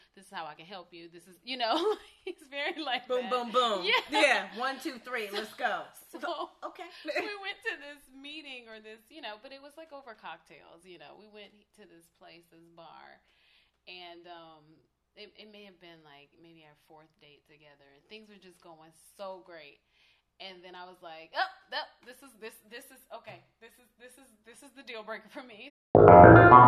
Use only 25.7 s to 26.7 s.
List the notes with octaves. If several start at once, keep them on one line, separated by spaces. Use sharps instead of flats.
G#1
F2
A1
F4
B2